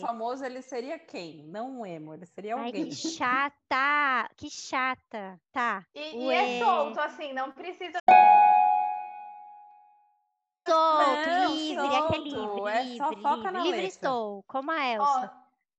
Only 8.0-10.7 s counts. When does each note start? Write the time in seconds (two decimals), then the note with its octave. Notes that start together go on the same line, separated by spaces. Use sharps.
8.08 F#5 G#5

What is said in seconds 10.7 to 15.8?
Solto, Não, livre, é que é solto, livre, é livre, só foca livre. na Livre letra. estou, como a Ó, Elsa.